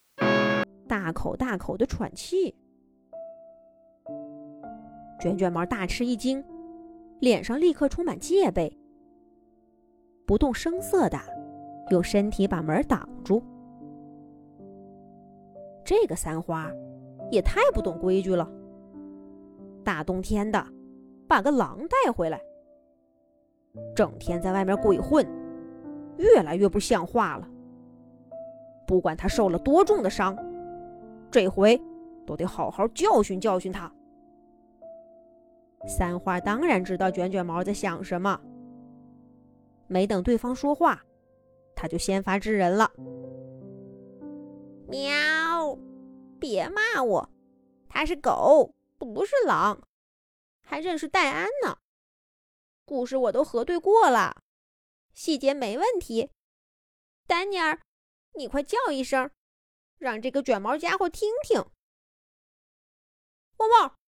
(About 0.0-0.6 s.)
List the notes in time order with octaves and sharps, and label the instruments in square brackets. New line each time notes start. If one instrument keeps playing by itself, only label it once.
[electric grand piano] C#2 B2 G#3 E4 [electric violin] C#5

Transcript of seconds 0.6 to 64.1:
大口大口的喘气。卷卷毛大吃一惊。脸上立刻充满戒备，不动声色的用身体把门挡住。这个三花也太不懂规矩了！大冬天的，把个狼带回来，整天在外面鬼混，越来越不像话了。不管他受了多重的伤，这回都得好好教训教训他。三花当然知道卷卷毛在想什么，没等对方说话，他就先发制人了：“喵，别骂我，他是狗，不是狼，还认识戴安呢。故事我都核对过了，细节没问题。丹尼尔，你快叫一声，让这个卷毛家伙听听。”汪汪，